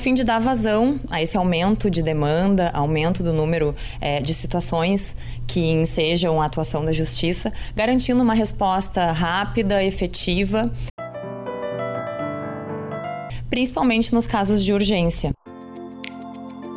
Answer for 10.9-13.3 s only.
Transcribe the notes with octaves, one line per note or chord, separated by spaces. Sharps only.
B1 E5
D5
B2 G3
B1 B4
D5
B2 G3
E5
A1 E5
D5
G2 D3 A3 E5
A1
G2 D3 A3
G1 E5
F5